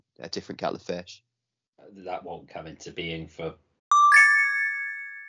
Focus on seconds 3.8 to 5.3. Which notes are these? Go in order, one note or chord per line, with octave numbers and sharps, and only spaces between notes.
D6
G#6 A6 C#7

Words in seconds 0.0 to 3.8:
a different kettle of fish. That won't come into being for